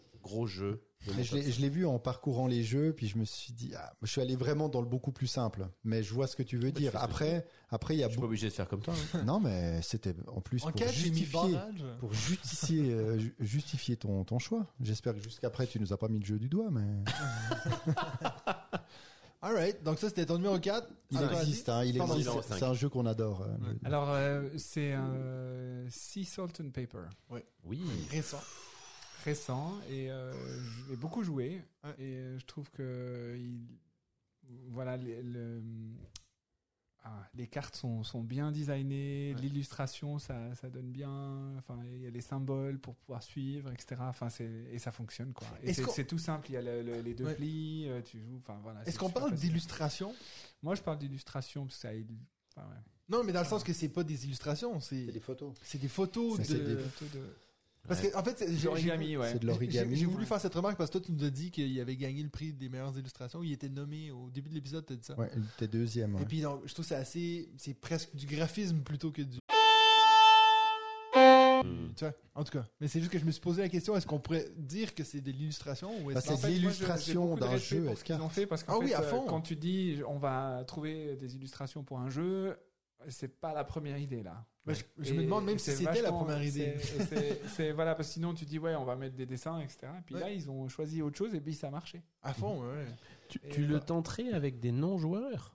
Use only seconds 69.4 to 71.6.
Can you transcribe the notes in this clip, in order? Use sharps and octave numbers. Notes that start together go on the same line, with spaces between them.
A4
C4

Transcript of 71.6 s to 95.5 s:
Mm. tu vois. En tout cas. Mais c'est juste que je me suis posé la question, est-ce qu'on pourrait dire que c'est de l'illustration ou Bah, est-ce c'est que- de En fait, moi, je- l'illustration de d'un jeu pour ce qu'ils F4. ont fait parce qu'en Ah fait, oui, à euh, fond. quand tu dis on va trouver des illustrations pour un jeu, c'est pas la première idée là. Bah, je, me demande même si c'était la première idée. c'est- voilà parce que sinon tu dis ouais on va mettre des dessins etc. Et puis Ouais. là ils ont choisi autre chose et puis ça a marché. À fond, ouais. Tu, le tenterais avec des non-joueurs?